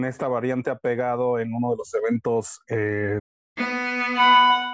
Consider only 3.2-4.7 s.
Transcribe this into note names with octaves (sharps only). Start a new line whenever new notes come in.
B3
F#5 B5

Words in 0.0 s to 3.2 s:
esta variante ha pegado en uno de los eventos eh,